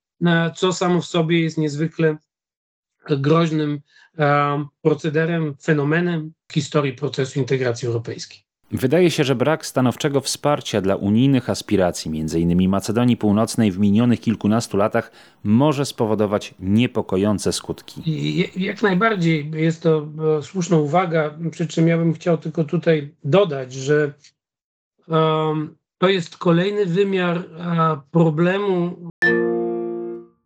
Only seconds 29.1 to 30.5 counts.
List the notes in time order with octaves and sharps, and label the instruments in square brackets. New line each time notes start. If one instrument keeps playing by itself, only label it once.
[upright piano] F3 A#3 [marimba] A6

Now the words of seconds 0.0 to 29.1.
e, co samo w sobie jest niezwykle groźnym e, procederem, fenomenem historii procesu integracji europejskiej. Wydaje się, że brak stanowczego wsparcia dla unijnych aspiracji, m.in. Macedonii Północnej, w minionych kilkunastu latach może spowodować niepokojące skutki. Jak najbardziej jest to e, słuszna uwaga, przy czym ja bym chciał tylko tutaj dodać, że um, to jest kolejny wymiar uh, problemu,